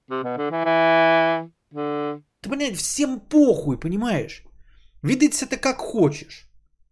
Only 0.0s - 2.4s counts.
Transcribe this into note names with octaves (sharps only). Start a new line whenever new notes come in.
C3
B2
D3
E3
E3
D3